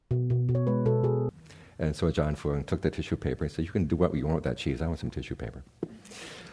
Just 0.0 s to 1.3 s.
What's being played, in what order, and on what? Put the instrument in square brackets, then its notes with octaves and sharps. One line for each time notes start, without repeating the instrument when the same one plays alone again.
[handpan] B2
B2
B2
C#5
G#3 B4
B2 A4
B2 G#4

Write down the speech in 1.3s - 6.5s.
And so Ajaan Fuang took the tissue paper and said, You can do what you want with that cheese. I want some tissue paper.